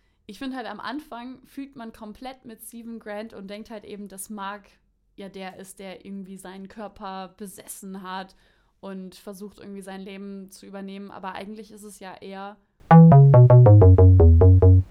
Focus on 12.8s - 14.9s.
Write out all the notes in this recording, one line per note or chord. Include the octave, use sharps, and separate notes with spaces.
E3
C#3
B2
B2
G#2
F#2
F#2
E2
F#2
F#2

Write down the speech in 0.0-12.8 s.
ich finde halt am Anfang fühlt man komplett mit Stephen Grant und denkt halt eben, dass Mark ja der ist, der irgendwie seinen Körper besessen hat und versucht irgendwie sein Leben zu übernehmen. Aber eigentlich ist es ja eher